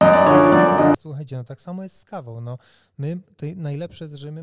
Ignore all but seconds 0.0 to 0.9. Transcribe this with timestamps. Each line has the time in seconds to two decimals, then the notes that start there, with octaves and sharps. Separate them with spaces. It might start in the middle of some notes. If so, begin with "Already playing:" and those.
0.01 F#2 D#5
0.13 D5
0.26 D3 F3 C#5
0.52 F#2 D5
0.78 D3 F3 D#5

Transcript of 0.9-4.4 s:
Słuchajcie, no tak samo jest z kawą. No, my, to najlepsze jest, że my